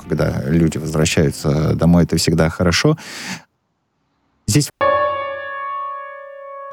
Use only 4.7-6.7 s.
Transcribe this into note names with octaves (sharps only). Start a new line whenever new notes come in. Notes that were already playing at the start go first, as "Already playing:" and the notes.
C#5 D5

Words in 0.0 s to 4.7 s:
когда люди возвращаются домой, это всегда хорошо. Здесь